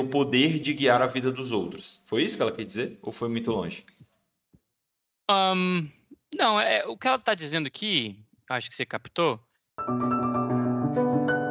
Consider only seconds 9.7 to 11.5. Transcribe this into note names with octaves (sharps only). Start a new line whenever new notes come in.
E6
B2 D6
D6
B2
E6
B2 D6
B2 D6
B2
B2
D3
B3
D3
B3 F#6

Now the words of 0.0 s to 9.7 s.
o poder de guiar a vida dos outros. Foi isso que ela quis dizer? Ou foi muito longe? Ahn, não, é, o que ela está dizendo aqui, acho que você captou,